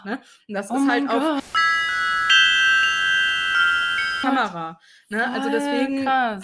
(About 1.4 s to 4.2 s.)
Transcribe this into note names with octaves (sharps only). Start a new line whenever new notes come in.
E6 G#6 B6
F#6
F#6 G6 B6 E7 F7 G7
F7
F6
C#7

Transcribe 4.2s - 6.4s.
Kamera. Ne? Also Voll deswegen krass.